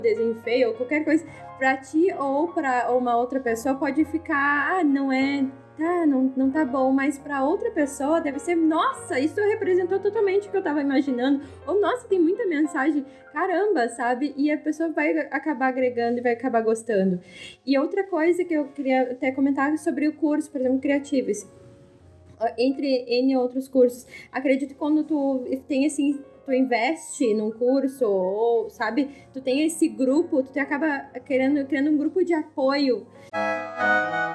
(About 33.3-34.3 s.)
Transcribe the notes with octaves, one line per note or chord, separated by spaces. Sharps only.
G#2 E5 G#5
B3
G#2 D#5 F#5
E3
F#5